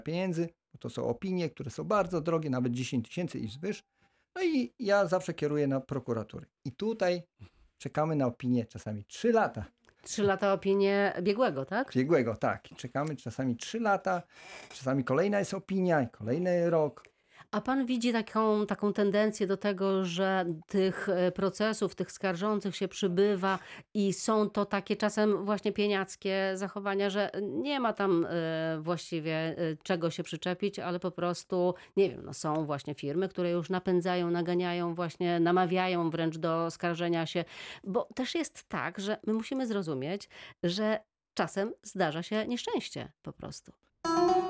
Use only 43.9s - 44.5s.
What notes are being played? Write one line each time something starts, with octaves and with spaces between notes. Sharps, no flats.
E4
F4
F#4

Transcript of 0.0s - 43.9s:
pieniędzy, to są opinie, które są bardzo drogie, nawet 10 tysięcy i zwyż. No i ja zawsze kieruję na prokuratury. I tutaj czekamy na opinię czasami 3 lata. Trzy lata opinię biegłego, tak? Biegłego, tak. Czekamy czasami 3 lata, czasami kolejna jest opinia kolejny rok. A pan widzi taką, taką tendencję do tego, że tych e, procesów, tych skarżących się przybywa i są to takie czasem właśnie pieniackie zachowania, że nie ma tam e, właściwie e, czego się przyczepić, ale po prostu, nie wiem, no są właśnie firmy, które już napędzają, naganiają, właśnie namawiają wręcz do skarżenia się, bo też jest tak, że my musimy zrozumieć, że czasem zdarza się nieszczęście po prostu.